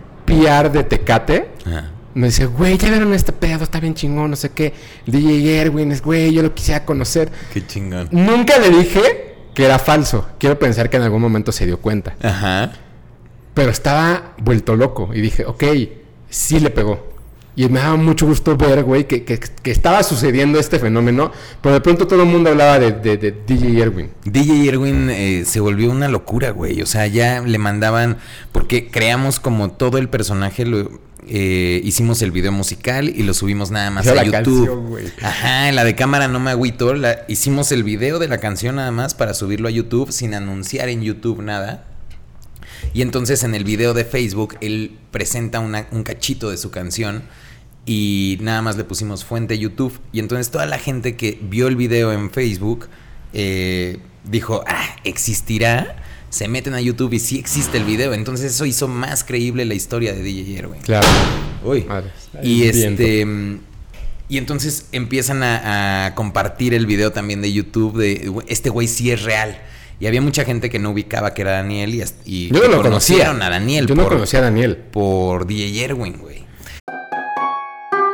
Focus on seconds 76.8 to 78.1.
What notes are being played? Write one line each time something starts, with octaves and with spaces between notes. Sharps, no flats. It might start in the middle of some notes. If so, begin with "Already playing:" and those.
G5
G#5
C#6
G4